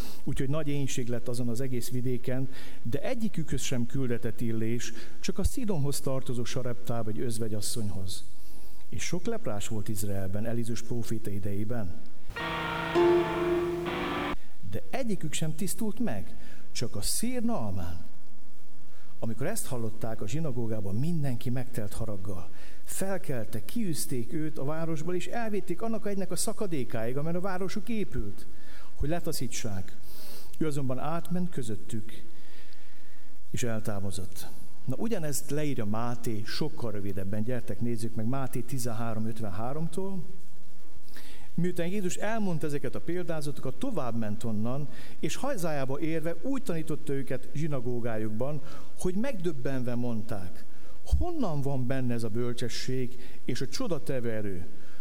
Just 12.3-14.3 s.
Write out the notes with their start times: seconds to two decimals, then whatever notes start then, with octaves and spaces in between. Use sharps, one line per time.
12.37 E3 A#4
12.95 F4 A4
13.87 D3 F#3 B3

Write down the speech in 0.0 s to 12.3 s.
úgyhogy nagy énség lett azon az egész vidéken, de egyikükhöz sem küldetett Illés, csak a Szidonhoz tartozó sareptába egy özvegyasszonyhoz. És sok leprás volt Izraelben Elizus próféta idejében,